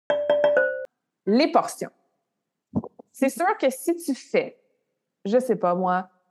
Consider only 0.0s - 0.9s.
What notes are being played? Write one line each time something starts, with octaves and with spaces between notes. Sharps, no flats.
D5
D5
D5
C5